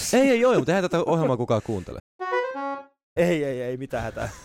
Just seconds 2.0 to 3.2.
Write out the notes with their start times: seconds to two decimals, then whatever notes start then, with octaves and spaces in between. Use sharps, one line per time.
2.20 F#4
2.32 B4
2.43 C5
2.55 C#4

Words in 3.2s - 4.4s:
Ei, ei, ei, mitään hätää.